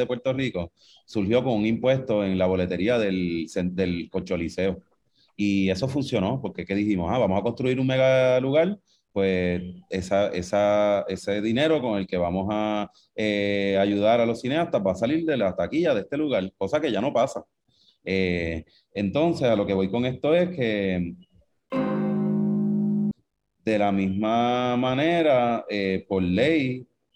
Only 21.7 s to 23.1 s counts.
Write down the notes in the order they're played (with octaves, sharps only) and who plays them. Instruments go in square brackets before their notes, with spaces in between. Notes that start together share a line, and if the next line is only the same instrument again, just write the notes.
[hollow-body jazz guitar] G#2 D#3 F#3 C4 C5